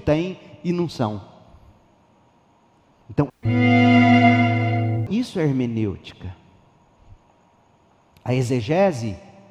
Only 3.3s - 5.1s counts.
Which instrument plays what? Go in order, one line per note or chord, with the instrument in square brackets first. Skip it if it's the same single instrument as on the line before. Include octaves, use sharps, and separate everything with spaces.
[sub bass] A2 [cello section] B3 F5